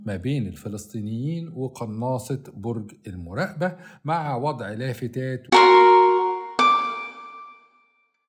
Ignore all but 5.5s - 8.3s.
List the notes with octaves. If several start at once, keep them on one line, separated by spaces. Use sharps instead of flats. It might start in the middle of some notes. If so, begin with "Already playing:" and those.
F#4 A#4 C6
D6